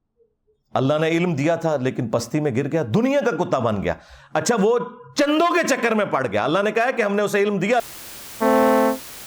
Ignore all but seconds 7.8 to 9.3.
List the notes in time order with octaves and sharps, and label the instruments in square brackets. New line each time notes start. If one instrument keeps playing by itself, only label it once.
[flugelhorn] A3 [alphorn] C4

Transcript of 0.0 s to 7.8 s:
اللہ نے علم دیا تھا، لیکن پستی میں گر گیا، دنیا کا کتا بن گیا۔ اچھا وہ چندوں کے چکر میں پڑ گیا۔ اللہ نے کہا کہ ہم نے اسے علم دیا